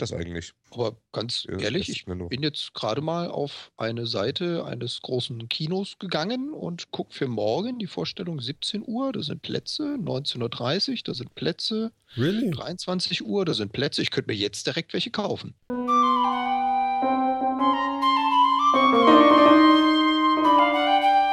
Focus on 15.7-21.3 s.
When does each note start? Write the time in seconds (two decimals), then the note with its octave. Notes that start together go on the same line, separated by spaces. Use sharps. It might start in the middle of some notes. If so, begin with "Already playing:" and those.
Already playing: B3
15.88 D6
16.03 C6
16.16 B5
16.24 G5
16.31 F#5
16.46 G5
17.02 C4
17.41 C4
17.59 C#4 C6
17.73 A#5
18.02 C6
18.17 A5
18.31 B5
18.44 C6
18.59 D6
18.74 C4 C#6
18.93 A#3 C#6
19.02 D#4 C6
19.11 D4
19.20 C#6
19.30 D#4 C6
19.38 D4
19.45 D#4
20.37 D#4
20.44 D4 B5
20.59 F5
20.73 F#5
20.87 G5
21.02 G5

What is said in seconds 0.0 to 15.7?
das eigentlich. Aber ganz Ja, ehrlich, das ich bin jetzt gerade mal auf eine Seite eines großen Kinos gegangen und guck für morgen die Vorstellung 17 Uhr, da sind Plätze, 19.30 Uhr, da sind Plätze, Really? 23 Uhr, da sind Plätze. Ich könnte mir jetzt direkt welche kaufen.